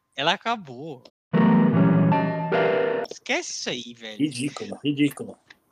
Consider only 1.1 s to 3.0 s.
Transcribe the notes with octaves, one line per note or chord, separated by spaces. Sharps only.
E3 F#3 G3 A3 B3 A#4
A#2 E3 F#3 G3 C#4
D#5 A5
G4 A#4 B4 D5 E5 F5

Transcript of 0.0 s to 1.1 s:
Ela acabou.